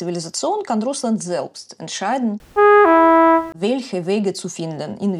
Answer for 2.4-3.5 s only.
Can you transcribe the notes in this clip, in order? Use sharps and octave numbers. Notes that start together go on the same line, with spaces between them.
G#4
E4